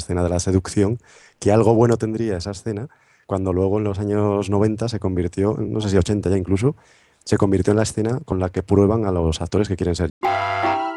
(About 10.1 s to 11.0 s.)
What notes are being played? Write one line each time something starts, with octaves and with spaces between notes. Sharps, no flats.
G2 F#4 E5 F5 G5 B5 F6
E4 G4 G5 A#5